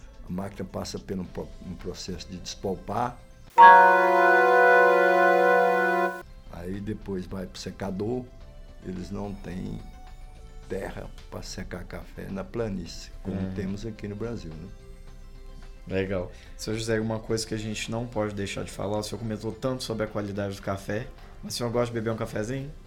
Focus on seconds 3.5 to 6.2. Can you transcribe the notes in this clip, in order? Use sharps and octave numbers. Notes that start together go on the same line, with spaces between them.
F#3 F4 B4 A#5 C#6 G#6